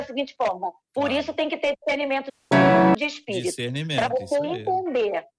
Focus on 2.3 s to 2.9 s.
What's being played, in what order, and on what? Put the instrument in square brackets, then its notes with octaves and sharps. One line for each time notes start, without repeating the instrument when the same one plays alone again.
[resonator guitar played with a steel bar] C#3 E3 A3 C#4 E4 [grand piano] F#3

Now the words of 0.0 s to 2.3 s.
seguinte forma: por ah. isso tem que ter discernimento